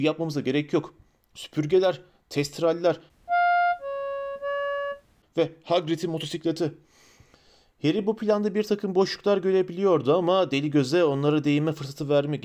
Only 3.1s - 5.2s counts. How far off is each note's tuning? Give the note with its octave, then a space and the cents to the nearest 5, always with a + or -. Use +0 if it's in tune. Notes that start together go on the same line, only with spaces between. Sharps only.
F5 +10
C#5 +0
C#5 +35